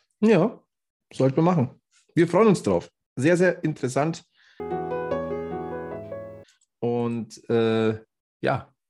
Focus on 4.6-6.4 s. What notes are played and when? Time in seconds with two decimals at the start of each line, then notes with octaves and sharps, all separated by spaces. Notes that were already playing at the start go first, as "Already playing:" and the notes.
Already playing: E2 E3 F#4 G#4
4.71 E3 F#4
4.91 B4
5.11 E2 C#5
5.30 G#4
5.51 E3 F#4
5.71 B4
5.91 G#2 E5
6.12 C#5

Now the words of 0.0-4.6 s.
Ja, sollte man machen. Wir freuen uns drauf. Sehr, sehr interessant